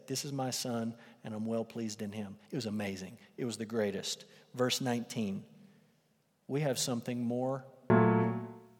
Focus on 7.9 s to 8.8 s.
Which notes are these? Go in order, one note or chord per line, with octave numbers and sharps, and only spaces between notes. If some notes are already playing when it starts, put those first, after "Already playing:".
Already playing: A#2 F#3 A3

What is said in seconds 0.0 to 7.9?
This is my son, and I'm well pleased in him. It was amazing. It was the greatest. Verse 19 We have something more